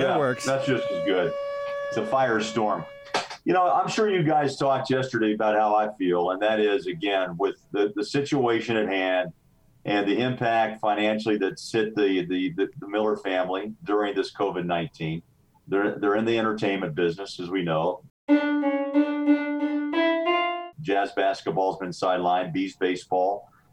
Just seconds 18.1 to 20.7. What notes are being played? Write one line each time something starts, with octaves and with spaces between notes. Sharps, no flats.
D4
C#4
D4
D4
D4
E4
F4